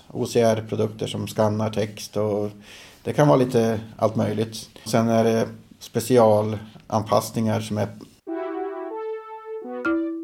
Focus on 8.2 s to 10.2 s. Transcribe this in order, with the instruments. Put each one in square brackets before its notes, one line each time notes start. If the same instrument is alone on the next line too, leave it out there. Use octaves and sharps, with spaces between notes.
[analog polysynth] E4 F#4 G4
A4
B3 F#4
[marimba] E4 F6 [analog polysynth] D5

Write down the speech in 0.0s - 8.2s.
OCR-produkter som skannar text och det kan vara lite allt möjligt. Sen är det specialanpassningar som är